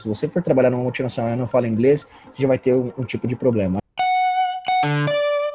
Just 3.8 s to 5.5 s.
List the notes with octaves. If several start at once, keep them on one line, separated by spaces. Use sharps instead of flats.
F#5
F#5
D3
D5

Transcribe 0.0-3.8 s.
Se você for trabalhar numa multinacional e não fala inglês, você já vai ter um, um tipo de problema.